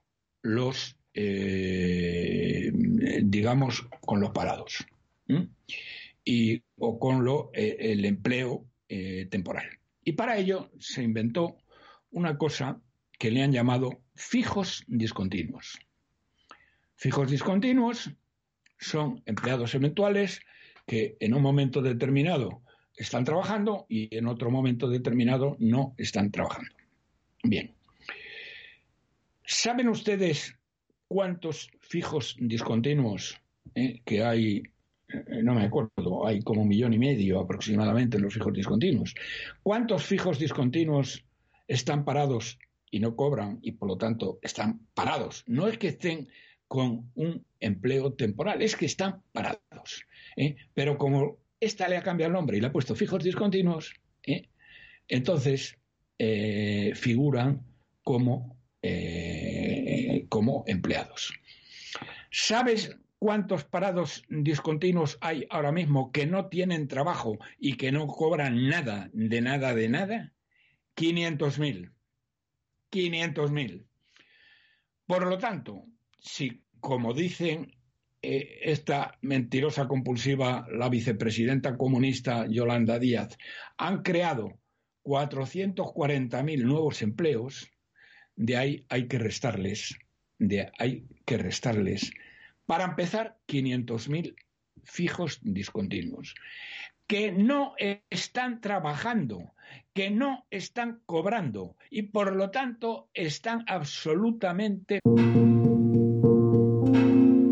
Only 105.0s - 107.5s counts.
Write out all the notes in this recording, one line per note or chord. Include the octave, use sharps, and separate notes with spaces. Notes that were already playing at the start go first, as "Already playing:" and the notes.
A#2
A#2
A#2
A#2
A#2
A#2
C4
C4